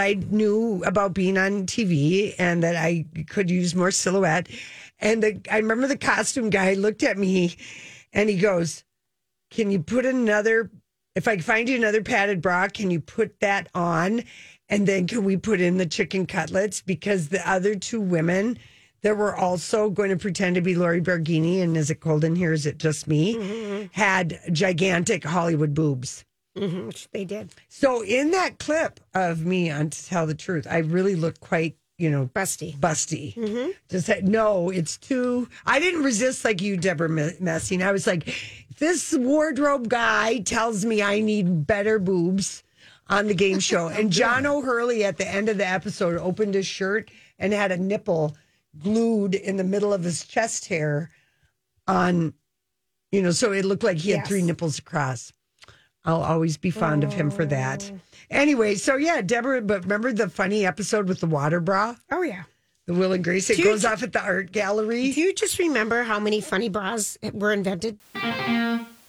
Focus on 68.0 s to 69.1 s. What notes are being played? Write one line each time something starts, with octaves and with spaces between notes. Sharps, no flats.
G4
A#3
C5
G4
A#3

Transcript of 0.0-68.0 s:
I knew about being on TV and that I could use more silhouette. And the, I remember the costume guy looked at me, and he goes, "Can you put another? If I find you another padded bra, can you put that on? And then can we put in the chicken cutlets because the other two women." That were also going to pretend to be Lori Barghini and is it cold in here? Is it just me? Mm-hmm. Had gigantic Hollywood boobs. hmm They did. So in that clip of me on To Tell the Truth, I really looked quite, you know, busty. Busty. Mm-hmm. Just said, no, it's too. I didn't resist like you, Debra Me- Messing. I was like, this wardrobe guy tells me I need better boobs on the game show. And John O'Hurley at the end of the episode opened his shirt and had a nipple glued in the middle of his chest hair on, you know, so it looked like he had three nipples across. I'll always be fond of him for that. Oh. Anyway, so yeah, Debra, but remember the funny episode with the water bra? Oh yeah. The Will and Grace. It Do you- goes off at the art gallery. Do you just remember how many funny bras were invented?